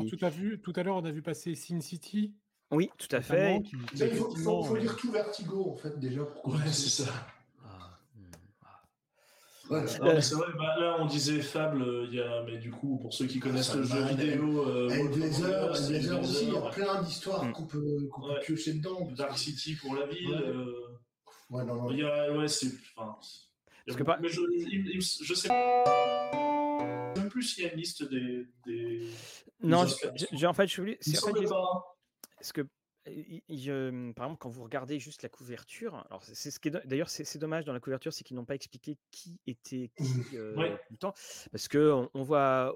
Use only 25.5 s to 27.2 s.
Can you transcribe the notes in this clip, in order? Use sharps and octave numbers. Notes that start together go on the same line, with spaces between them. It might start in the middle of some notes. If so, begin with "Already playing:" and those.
Already playing: B3
D5
D4
B2